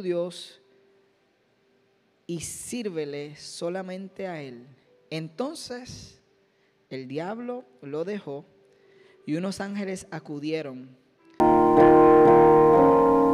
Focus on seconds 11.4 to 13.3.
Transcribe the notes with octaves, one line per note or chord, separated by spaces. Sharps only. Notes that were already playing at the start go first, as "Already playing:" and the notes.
Already playing: D#3 A#3 F4
D#3 A#3 F4
D#3 A#3 F4
F3 A#3 C#4